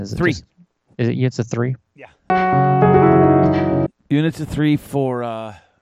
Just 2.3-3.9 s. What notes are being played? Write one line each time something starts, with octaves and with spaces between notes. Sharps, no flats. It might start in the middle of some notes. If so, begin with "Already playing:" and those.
Already playing: F#3 F#4
C#3
F#2 G#4
F#4
E4
F#2
D#4
E3
C#3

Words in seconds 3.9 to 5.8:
units of three for uh,